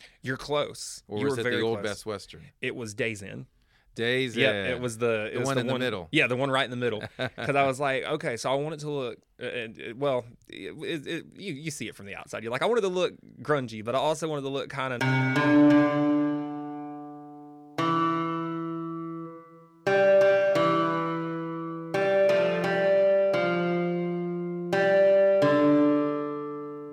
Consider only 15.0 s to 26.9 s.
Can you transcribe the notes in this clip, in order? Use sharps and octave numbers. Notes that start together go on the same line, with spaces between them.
C3
D3
D3
E3
G3
G3
E3
G3
F3 A3
G3
F3
G3
D3